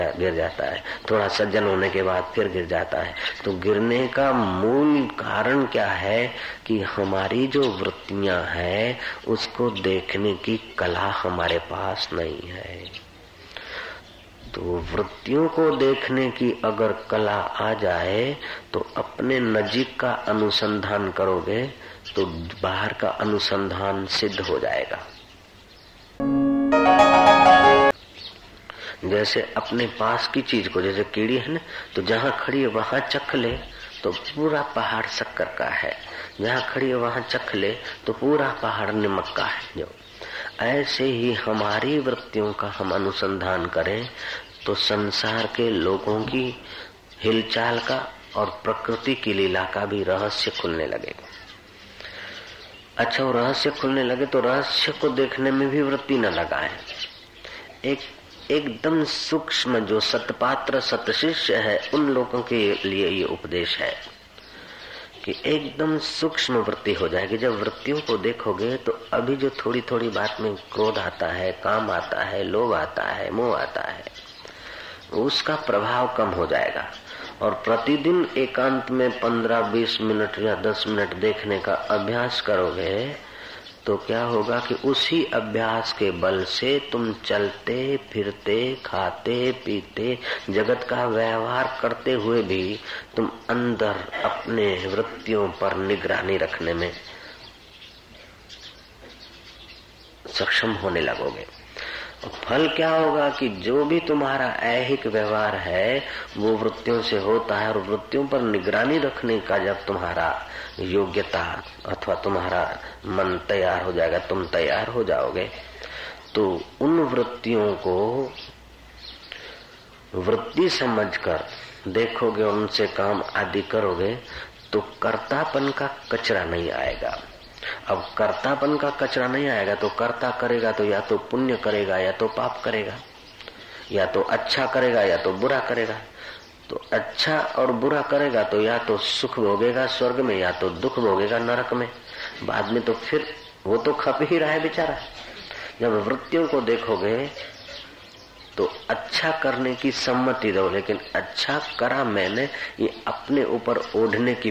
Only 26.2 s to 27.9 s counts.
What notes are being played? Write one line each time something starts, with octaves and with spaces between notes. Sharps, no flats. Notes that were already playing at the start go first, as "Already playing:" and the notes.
Already playing: C#3 A#3 C#5
A#4 D#5
C#5 F#5
D#5 G#5
F#5 A#5
D#5 G#5
C#5 F#5
G#4 C#5